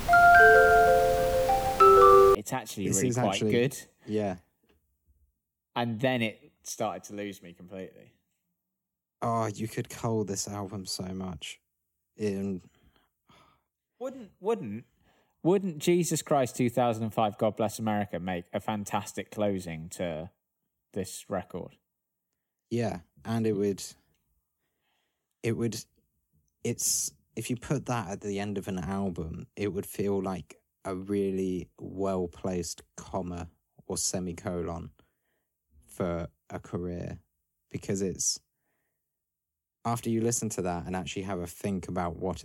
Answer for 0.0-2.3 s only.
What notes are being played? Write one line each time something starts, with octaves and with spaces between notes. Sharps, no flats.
F5 F6
F5
A4 G6
C5 F6
F5
C5
C5
C5
C5
G5
G5
G4 E6
B4 D6
G4